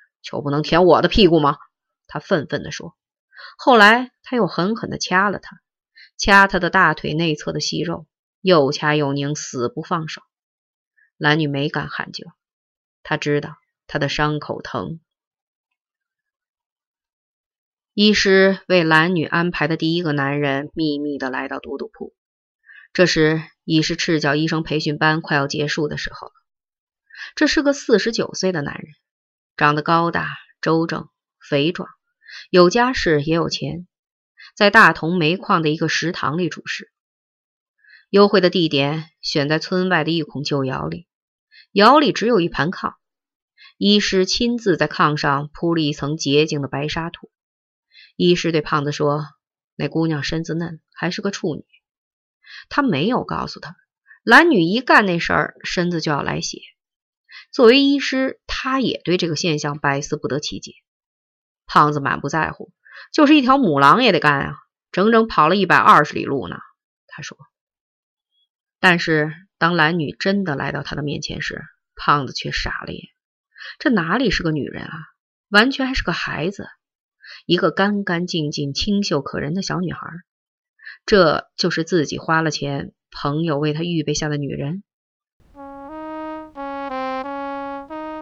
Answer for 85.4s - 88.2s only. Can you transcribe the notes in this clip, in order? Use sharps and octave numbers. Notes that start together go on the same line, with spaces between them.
C#4
D#4
C#4
C4
C#4
D#4